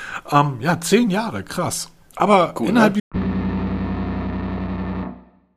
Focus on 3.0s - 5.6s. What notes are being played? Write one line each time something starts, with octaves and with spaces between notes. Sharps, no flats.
B1 F#2 B2 G3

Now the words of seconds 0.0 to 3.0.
Ähm, ja, zehn Jahre, krass. Aber Cool, innerhalb ne?